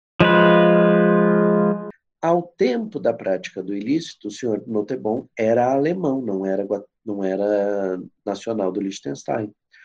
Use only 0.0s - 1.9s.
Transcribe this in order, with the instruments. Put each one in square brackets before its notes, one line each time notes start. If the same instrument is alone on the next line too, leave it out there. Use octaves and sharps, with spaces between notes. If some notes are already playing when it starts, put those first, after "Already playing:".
[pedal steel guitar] F3 G#3 F4 B4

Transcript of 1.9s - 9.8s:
ao tempo da prática do ilícito, o senhor Notebon era alemão, não era, não era nacional do Liechtenstein.